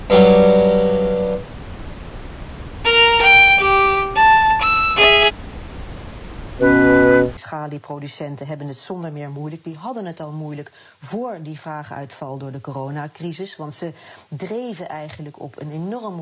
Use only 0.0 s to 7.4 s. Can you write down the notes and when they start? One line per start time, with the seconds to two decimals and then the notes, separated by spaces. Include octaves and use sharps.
0.10 G2 F#3 G3
2.85 A#4 A#5
3.22 G5
3.58 G4
4.16 A5
4.61 E6
4.97 G#4 E5
6.60 B2 C#4 B4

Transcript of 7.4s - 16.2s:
schalieproducenten hebben het zonder meer moeilijk. Die hadden het al moeilijk voor die vraaguitval door de coronacrisis. Want ze dreven eigenlijk op een enorme